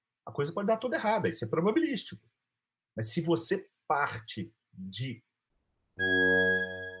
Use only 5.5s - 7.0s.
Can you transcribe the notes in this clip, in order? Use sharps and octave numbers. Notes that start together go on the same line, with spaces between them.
F#2 G#6